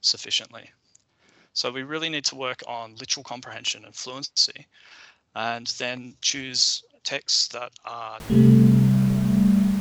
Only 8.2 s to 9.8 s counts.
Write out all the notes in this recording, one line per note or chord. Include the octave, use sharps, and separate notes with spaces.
C3 G3 A3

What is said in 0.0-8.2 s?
sufficiently. So we really need to work on literal comprehension and fluency and then choose texts that are